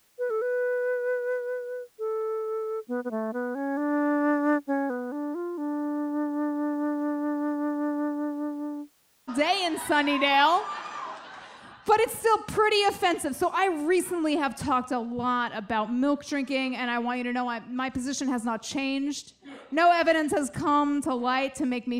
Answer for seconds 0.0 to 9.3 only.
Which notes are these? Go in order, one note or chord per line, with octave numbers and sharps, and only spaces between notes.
B4
A4
B4
A4
B3
B3
A3
B3
C#4
D4
C#4
B3
D4
F4
D4